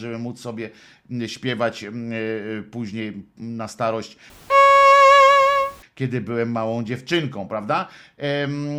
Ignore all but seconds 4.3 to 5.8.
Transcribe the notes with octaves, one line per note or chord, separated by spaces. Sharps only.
C#5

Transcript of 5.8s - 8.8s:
kiedy byłem małą dziewczynką, prawda? E,